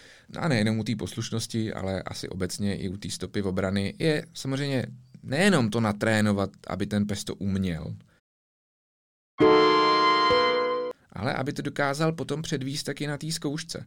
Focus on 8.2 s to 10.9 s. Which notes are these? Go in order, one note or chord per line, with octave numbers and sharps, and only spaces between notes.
G#3 A#3 D#4 F#4 A4 C6
B4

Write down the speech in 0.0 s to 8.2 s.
no a nejenom u té poslušnosti, ale asi obecně i u té stopy v obrany, je samozřejmě nejenom to natrénovat, aby ten pes to uměl,